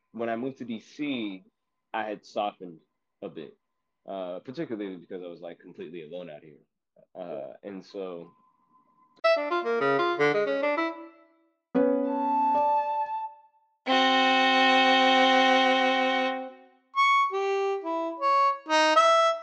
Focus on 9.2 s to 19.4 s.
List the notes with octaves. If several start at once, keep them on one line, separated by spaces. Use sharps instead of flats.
E5
D4
F4
A#3
C#3
F4
D3
G#3
C#4
D4
E4
B3 C#4 B4
A5
D5
C4 F#4
C#6
G4
E4
C#5
D#4
E5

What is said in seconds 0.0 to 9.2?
When I moved to DC, I had softened a bit uh, particularly because I was like completely alone out here. Uh, and so